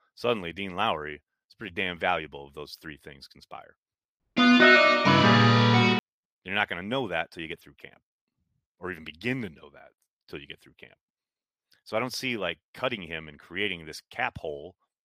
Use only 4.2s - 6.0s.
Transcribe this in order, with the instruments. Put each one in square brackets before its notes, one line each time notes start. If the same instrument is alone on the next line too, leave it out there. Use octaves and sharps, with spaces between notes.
[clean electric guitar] B3 [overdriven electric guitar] F4
[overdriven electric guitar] D#4 [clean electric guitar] F#4 D#5 E5
[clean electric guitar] D5
[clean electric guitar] G2 C#3 E4 [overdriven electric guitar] A#4 B4
[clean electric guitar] A#2 G3 G#4
[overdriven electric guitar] F#4